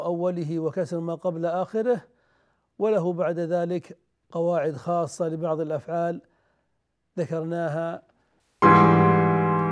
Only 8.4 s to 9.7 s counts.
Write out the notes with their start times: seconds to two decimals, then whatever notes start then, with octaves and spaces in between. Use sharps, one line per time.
8.62 G#2 E3 G3 C6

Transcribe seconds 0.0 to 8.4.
أوله وكسر ما قبل آخره وله بعد ذلك قواعد خاصة لبعض الأفعال ذكرناها